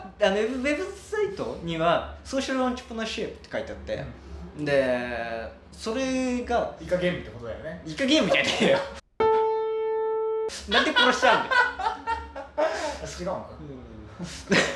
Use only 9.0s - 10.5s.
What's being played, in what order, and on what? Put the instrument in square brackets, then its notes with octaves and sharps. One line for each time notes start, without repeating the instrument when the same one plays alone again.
[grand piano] A4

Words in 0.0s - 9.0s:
あのウェブサイトにはソーシャルオンチプナーシップって書いてあって、でそれがイカゲームってことだよね。イカゲームじゃねえよ。